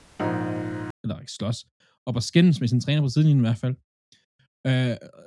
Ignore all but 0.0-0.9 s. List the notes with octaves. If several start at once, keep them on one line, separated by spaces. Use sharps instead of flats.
A#1 G#2 F3 D#4